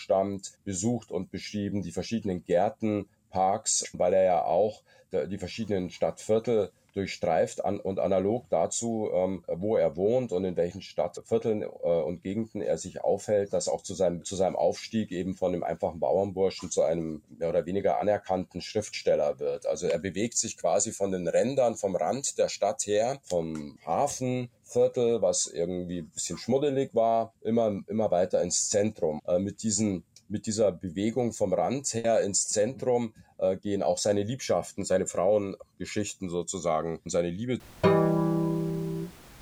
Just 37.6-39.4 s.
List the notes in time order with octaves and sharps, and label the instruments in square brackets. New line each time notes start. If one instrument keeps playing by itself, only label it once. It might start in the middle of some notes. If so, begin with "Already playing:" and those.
[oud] E3 G3 D#5